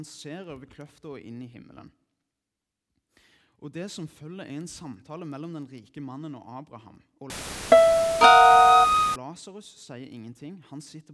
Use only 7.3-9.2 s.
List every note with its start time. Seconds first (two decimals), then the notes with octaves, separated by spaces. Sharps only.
7.72 E5
8.21 A#4 F5 F#5 D#6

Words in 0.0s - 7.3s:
ser over kløfta og inn i himmelen. Og Det som følger, er en samtale mellom den rike mannen og Abraham. Og